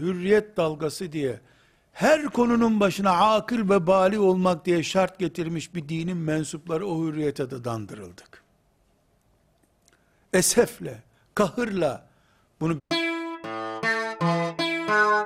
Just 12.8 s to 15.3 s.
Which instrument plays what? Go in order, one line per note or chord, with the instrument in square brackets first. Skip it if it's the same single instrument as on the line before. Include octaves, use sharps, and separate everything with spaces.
[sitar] E4
A2
A3
E3
E4
G#3